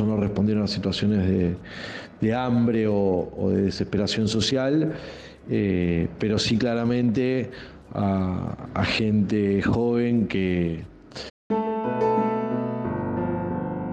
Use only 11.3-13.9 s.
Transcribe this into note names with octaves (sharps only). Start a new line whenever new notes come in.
A3 A4
A4
B2 B4
A4
A3
B2
G1
F3
G1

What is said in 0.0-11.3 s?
no respondieron a situaciones de, hambre o, de desesperación social, eh, pero sí claramente a, gente joven que